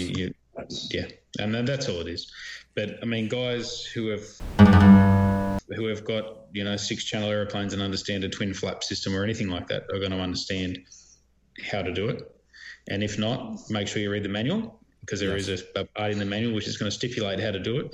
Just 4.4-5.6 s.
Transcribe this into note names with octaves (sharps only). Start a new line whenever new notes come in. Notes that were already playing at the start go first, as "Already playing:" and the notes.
G#2
G2
F#2
G2